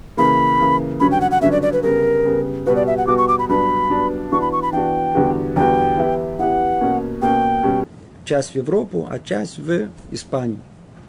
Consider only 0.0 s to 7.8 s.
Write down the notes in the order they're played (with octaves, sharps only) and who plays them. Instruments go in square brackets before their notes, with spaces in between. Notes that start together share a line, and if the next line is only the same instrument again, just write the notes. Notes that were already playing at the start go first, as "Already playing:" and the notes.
[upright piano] C#3 E3 A#3 [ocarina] B5
[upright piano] C#3 E3 A#3
[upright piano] G2 D3 F#3 C#4 [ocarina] B5
[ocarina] G5
F#5
F#5
[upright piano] G2 D3 F#3 C#4 [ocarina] E5
[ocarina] D5
D5
B4
[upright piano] C#3 G3 B3 [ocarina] A#4
[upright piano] C#3 G3 B3
[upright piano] B2 G3 B3 F#4 [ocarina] B4
[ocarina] D5
E5
F#5
[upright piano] B2 G3 B3 F#4 [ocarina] D6
[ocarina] C#6
D6
B5
[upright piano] G2 F#3 B3 D4 [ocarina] B5
[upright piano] G2 F#3 B3 D4
[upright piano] E3 B3 D4 F#4 [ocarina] C#6
[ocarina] B5
C#6
B5
[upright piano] E3 B3 D4 F#4 [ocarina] G5
[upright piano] E2 D3 G3 B3 F#4
[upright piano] E2 D3 G3 B3 F#4 [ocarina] G5
[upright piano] E3 B3 E4 G4
[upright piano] E3 B3 E4 G4 [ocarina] F#5
[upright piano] B2 A#3 C#4
[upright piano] B2 A#3 C#4 [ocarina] G5
[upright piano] B2 G3 C#4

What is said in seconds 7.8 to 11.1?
Часть в Европу, а часть в Испанию.